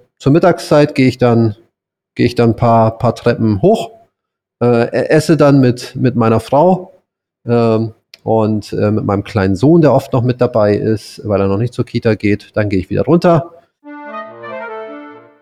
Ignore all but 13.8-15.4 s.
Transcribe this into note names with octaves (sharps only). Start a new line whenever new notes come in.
D4
A3
D#5
A#2
D5
A3 C5
A#4
A3 A4
D4
A#2